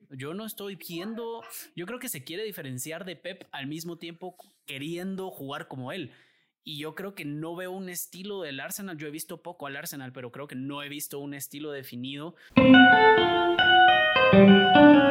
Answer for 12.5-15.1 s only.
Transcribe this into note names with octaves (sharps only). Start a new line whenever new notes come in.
C4
F#5
A4
F4
F#5
D#5
C5
G3
F#5
D4
C#4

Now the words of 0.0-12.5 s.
Yo no estoy viendo, yo creo que se quiere diferenciar de Pep al mismo tiempo queriendo jugar como él. Y yo creo que no veo un estilo del Arsenal. Yo he visto poco al Arsenal, pero creo que no he visto un estilo definido.